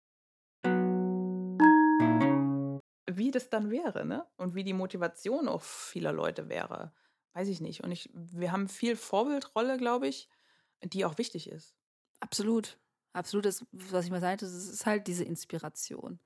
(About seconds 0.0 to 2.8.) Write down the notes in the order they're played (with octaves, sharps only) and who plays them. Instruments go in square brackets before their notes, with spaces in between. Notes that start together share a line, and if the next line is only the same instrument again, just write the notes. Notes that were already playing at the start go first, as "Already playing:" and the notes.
[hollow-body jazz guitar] F#3 B3
[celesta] D#4 A#5 G#6
[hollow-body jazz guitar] A#2 E4
C#3 C#4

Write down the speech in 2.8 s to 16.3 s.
Wie das dann wäre, ne? Und wie die Motivation auch vieler Leute wäre, weiß ich nicht. Und ich, wir haben viel Vorbildrolle, glaube ich, die auch wichtig ist. Absolut. Absolut, das, was ich mal sagte, das ist halt diese Inspiration.